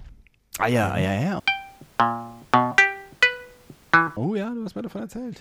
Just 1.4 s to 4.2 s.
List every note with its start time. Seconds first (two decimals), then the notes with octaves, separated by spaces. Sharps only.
1.48 G5
2.00 A#2
2.54 B2
2.78 G4
3.23 B4
3.94 E3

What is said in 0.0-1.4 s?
Ah ja, ah, ja, ja.